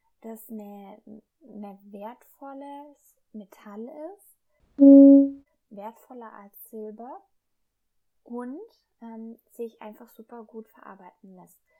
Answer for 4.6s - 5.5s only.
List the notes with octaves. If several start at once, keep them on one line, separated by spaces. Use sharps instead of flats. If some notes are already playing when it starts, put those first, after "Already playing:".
C#4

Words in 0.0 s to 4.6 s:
das eine, eine wertvolles Metall ist,